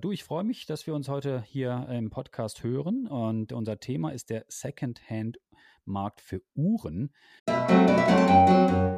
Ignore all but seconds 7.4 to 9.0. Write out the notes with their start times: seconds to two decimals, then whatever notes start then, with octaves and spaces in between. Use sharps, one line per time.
7.48 B2 E5
7.68 F#3 A3 C4
7.88 B2 D5
7.98 E5
8.08 F#3 A3 C4 F#5
8.18 A5
8.28 F#2 G5
8.47 F#3 C4
8.68 F#2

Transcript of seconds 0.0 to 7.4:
Du, ich freue mich, dass wir uns heute hier im Podcast hören und unser Thema ist der Secondhand-Markt für Uhren